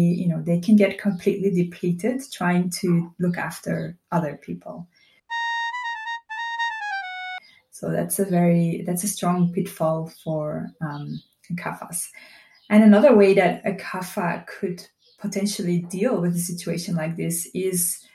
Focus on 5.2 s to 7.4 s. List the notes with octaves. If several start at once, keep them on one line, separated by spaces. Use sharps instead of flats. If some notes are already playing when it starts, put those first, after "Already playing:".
A#5
B5
A#5
A5
A#5
A5
A#5
A#5
A5
G#5
G5
F#5